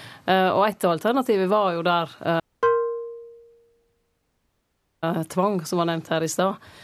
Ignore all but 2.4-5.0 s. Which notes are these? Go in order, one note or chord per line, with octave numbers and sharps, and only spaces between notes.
A#4 C6 G6